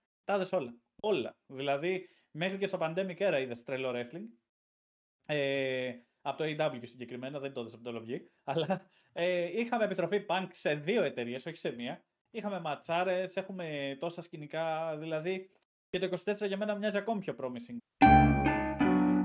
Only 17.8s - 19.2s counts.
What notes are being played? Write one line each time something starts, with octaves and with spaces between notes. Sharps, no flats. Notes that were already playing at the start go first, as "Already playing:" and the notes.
C#2 C#3 A3 D4 G5
D#4 A5
F#3 B3 D4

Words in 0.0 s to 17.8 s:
τα είδες όλα. Όλα. Δηλαδή, μέχρι και στο pandemic era είδες τρελό wrestling. Ε, από το AEW συγκεκριμένα, δεν το είδες από το LOV, αλλά ε, είχαμε επιστροφή Punk σε δύο εταιρείες, όχι σε μία. Είχαμε ματσάρες, έχουμε τόσα σκηνικά. Δηλαδή και το 24 για μένα μοιάζει ακόμη πιο promising.